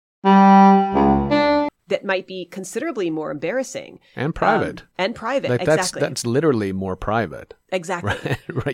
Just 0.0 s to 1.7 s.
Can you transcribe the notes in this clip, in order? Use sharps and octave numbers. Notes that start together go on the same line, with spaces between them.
G3
C#2
D4